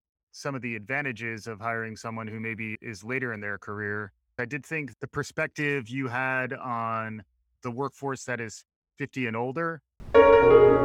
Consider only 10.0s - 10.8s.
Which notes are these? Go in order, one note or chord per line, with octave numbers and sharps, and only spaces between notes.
C#4 A#4 C#5
A#4
B2
G#4
C#4